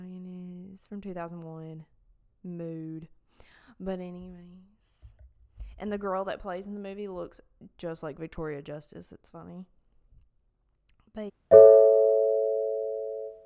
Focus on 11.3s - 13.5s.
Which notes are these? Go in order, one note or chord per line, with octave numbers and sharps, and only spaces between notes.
A4 C#5 E5